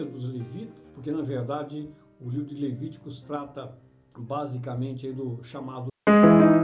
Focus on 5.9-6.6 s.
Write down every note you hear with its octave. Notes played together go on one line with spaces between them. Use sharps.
G#3
E3
D#4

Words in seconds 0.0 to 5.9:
dos levitas, porque na verdade o livro de Levíticos trata basicamente do chamado